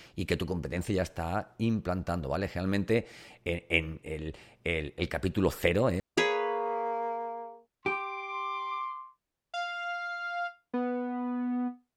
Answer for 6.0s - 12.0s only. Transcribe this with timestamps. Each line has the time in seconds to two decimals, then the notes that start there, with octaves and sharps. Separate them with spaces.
6.17 A#3 G#4 B4 C#5
7.86 G4 C6 D6
9.54 F5
10.74 B3